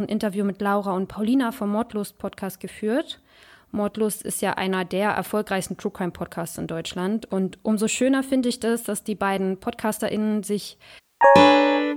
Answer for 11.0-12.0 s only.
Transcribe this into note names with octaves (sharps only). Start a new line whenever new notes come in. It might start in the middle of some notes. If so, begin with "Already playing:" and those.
C#5 G#5 A#5
D4 A4 B4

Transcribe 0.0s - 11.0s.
ein Interview mit Laura und Paulina vom Mordlust Podcast geführt. Mordlust ist ja einer der erfolgreichsten True Crime Podcasts in Deutschland. Und umso schöner finde ich das, dass die beiden PodcasterInnen sich